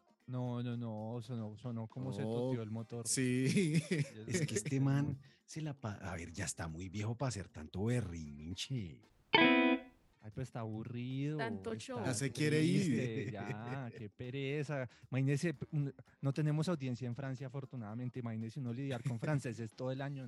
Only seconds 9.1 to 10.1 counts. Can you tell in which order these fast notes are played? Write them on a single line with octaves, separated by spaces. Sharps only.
A4 E4 B3 C4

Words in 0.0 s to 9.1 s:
No, no, no, sonó, sonó como se No, toteó el motor. Sí. Es que este man se la... pa- A ver, ya está muy viejo para hacer tanto berrinche.